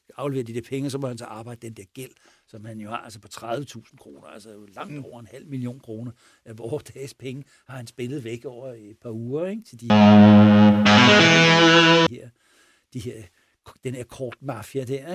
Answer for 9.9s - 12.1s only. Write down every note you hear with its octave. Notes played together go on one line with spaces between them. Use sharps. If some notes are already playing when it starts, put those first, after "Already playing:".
Already playing: G#2
G#2
B2
G#3
E3